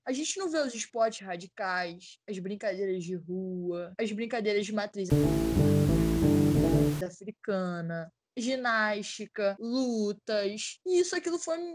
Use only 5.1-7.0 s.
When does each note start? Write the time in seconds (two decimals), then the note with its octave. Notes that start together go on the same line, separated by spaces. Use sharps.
5.12 D3
5.23 A1 E3
5.56 G2 D3
5.89 A1 E3
6.22 G2 D3
6.55 A1 D3
6.64 E3
6.72 D3